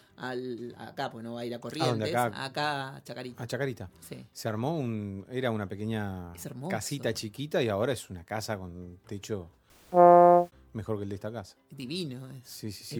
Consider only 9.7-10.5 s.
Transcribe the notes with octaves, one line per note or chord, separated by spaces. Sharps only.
F3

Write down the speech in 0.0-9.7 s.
al, acá, pues no va a ir a Corrientes? Acá? acá a Chacarita. A Chacarita. Sí. Se armó un. Era una pequeña casita chiquita y ahora es una casa con techo